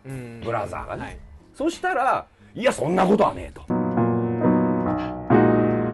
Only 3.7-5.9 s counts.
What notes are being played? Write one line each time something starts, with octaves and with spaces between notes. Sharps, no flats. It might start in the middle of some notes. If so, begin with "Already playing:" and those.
Already playing: A#2 F#3 B3 D#4
A#2
F#3 B3 D#4
B1
A#2 G#3 D#4 F#4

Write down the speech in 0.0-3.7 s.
け。うん。ブラザーがね。はい。そしたら、いや、そんなことはねえと。